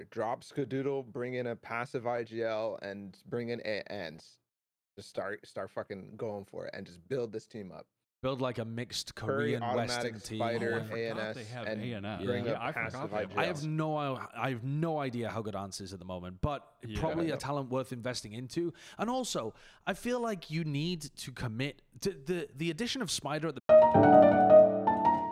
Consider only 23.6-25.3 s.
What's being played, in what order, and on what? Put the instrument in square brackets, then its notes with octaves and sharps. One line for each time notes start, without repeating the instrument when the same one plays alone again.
[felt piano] D#5
A#5
A2 G3 D4 G5
F#5
D#5
D5
F#5
D#5
A5
A#5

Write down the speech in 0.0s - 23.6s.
Drop Skadoodle, bring in a passive IGL, and bring in a- ends. Just start start fucking going for it and just build this team up. Build like a mixed Korean Western team. spider, Oh, I forgot ANS, they have and ANS. bring Yeah, a I forgot passive they have I have no, I have no idea how good Ants is at the moment, but Yeah. probably a talent worth investing into. And also, I feel like you need to commit to the the addition of Spider at the